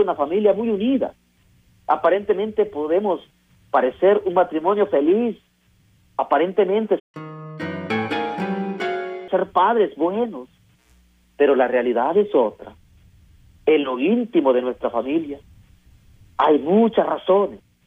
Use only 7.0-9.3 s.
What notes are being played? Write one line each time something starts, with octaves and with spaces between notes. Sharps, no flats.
D#3
F#2 E3 D#4
A2 A4 G5 G#5
D#4 A#4 D5 F5 G#5
F#3 G3 B4
F#4 G#4 C#5 F5